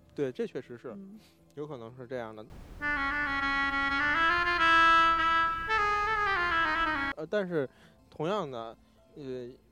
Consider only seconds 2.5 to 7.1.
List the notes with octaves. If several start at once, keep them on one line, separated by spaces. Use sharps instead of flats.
D4
C#4
D4
C#4
C#4
C#4
C#4
D4
E4
F4
F4
E4
E4
A4
G#4
A4
G#4
G4
F4
E4
D#4
E4
D#4
C#4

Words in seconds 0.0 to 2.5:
对，这确实是，有可能是这样的。